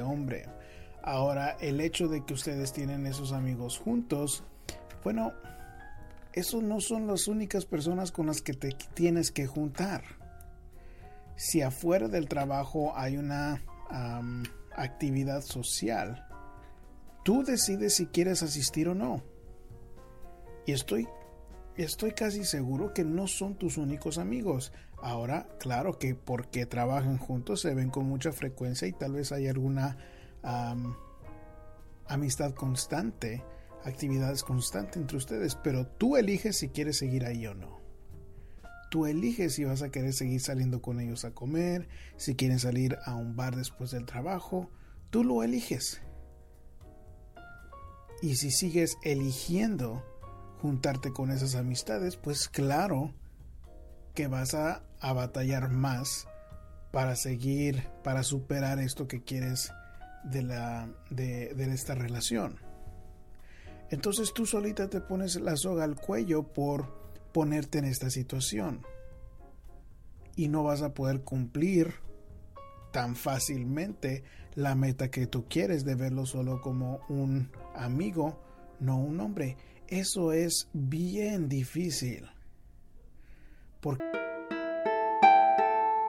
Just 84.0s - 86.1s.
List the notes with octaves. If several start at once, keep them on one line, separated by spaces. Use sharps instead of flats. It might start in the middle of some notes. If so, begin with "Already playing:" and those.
Already playing: E4
A#4
E4
A4
E4 G5
A4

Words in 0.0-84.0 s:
hombre. Ahora, el hecho de que ustedes tienen esos amigos juntos, bueno, esos no son las únicas personas con las que te tienes que juntar. Si afuera del trabajo hay una actividad social, tú decides si quieres asistir o no. Y estoy, estoy casi seguro que no son tus únicos amigos. Ahora, claro que porque trabajan juntos se ven con mucha frecuencia y tal vez hay alguna amistad constante actividades constantes entre ustedes, pero tú eliges si quieres seguir ahí o no. Tú eliges si vas a querer seguir saliendo con ellos a comer, si quieren salir a un bar después del trabajo, tú lo eliges. Y si sigues eligiendo juntarte con esas amistades, pues claro que vas a, a batallar más para seguir, para superar esto que quieres de, la, de, de esta relación. Entonces tú solita te pones la soga al cuello por ponerte en esta situación. Y no vas a poder cumplir tan fácilmente la meta que tú quieres de verlo solo como un amigo, no un hombre. Eso es bien difícil. ¿Por